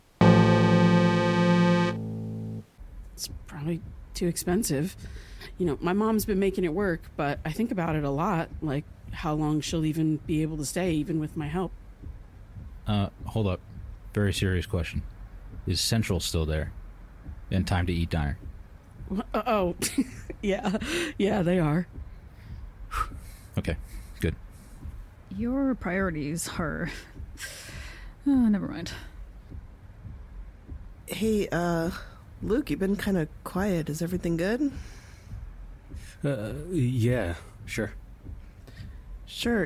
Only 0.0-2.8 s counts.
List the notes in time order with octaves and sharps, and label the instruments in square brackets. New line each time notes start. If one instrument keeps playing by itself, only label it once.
[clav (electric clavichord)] A1 [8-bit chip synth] F3